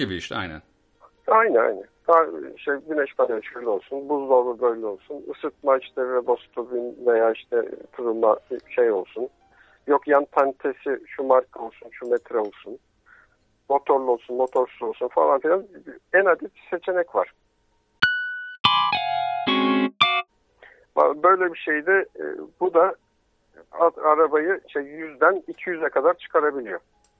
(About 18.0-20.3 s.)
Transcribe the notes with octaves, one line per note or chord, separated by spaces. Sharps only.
F#6
G#5 B5 C6 D6
F5 F#5 G#5
G#3 C4 C#4 F#4 C#6
F#4 F5 D6